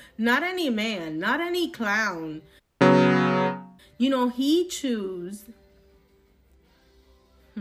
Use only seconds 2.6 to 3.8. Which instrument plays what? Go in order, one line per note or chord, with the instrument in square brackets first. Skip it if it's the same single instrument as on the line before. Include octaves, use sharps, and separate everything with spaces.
[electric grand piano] C#3 F#3 B3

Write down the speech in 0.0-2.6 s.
Not any man, not any clown.